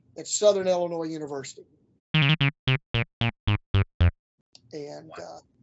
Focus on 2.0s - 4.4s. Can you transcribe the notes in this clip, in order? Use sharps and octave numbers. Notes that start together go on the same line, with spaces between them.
D#3
C#3
D#3
C#3
C3
A#2
A#2
G#2
G2
F2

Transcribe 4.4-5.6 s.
And uh,